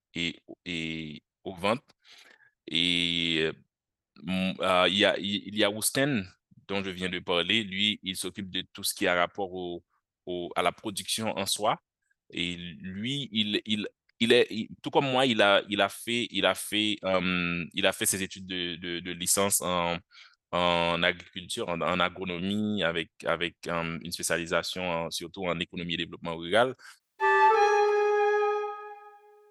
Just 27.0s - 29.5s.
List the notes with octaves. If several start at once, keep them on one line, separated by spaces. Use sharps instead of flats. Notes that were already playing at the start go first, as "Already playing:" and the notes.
G4 A5
A4
G#4 G#5
G#5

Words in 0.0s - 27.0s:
et, aux ventes. Et euh, il y a, il y a Ousten, dont je viens de parler. Lui, il s'occupe de tout ce qui a rapport à la production en soi. Et lui, il, il, il est tout comme moi, il il il euh, il a fait ses études de, de, de licence en, en agriculture, en, agronomie, avec avec une spécialisation surtout en économie et développement rural.